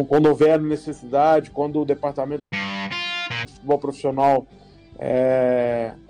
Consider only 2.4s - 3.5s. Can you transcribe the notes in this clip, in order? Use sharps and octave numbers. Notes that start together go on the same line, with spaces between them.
G2
F4
A#2